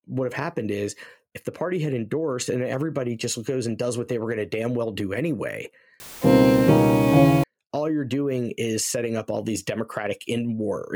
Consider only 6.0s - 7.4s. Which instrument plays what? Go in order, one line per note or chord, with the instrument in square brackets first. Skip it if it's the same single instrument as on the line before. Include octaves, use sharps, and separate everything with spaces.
[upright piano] C#2 B2 G3 A#3 D#4 [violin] C4
[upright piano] C#2 B2 G3 A#3 D#4 [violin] C#4
[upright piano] D#2 C#3 E3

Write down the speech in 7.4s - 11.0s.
all you're doing is setting up all these democratic in war